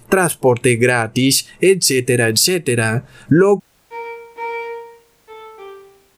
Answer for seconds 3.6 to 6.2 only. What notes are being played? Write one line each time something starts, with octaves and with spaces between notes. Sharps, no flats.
A#4
A#4
A4
G4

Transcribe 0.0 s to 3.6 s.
transporte gratis, etcétera, etcétera, lo